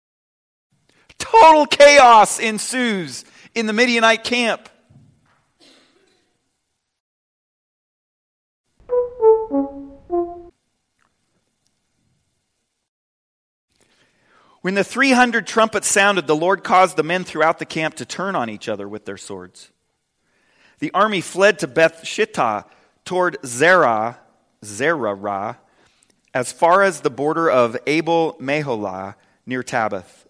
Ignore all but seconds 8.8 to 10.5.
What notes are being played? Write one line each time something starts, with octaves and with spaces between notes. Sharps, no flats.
B4
A4
C#4
F4